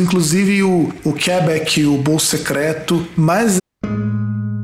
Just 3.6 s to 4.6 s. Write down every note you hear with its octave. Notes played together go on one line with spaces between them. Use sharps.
A2 G#3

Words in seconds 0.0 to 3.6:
inclusive o, o Quebec, o Bolso Secreto, mas